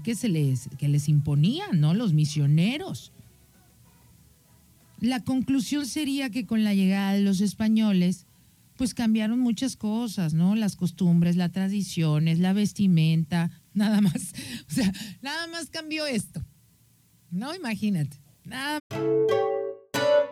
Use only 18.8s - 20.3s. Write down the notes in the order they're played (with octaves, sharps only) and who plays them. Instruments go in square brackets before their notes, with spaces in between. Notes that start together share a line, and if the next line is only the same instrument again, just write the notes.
[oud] C#3 E4 A4
G4 C#5
[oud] C#4 [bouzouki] D4 A4 B4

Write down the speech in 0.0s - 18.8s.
que se les, que les imponían, ¿no? Los misioneros. La conclusión sería que con la llegada de los españoles, pues cambiaron muchas cosas, ¿no? Las costumbres, las tradiciones, la vestimenta, nada más. O sea, nada más cambió esto. No, imagínate. Nada